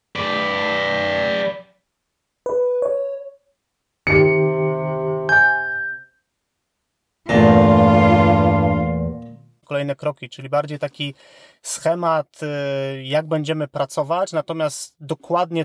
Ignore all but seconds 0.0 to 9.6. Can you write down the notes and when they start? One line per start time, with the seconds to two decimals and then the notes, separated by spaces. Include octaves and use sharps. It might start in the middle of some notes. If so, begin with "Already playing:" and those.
0.16 B4 D5
2.46 B4
2.82 C#5
4.07 C3 D#3 G4 C#7
5.29 G#5 G6
7.29 E2 G2 A#2 A3 F4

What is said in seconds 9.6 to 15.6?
kolejne kroki, czyli bardziej taki schemat, y, jak będziemy pracować, natomiast dokładnie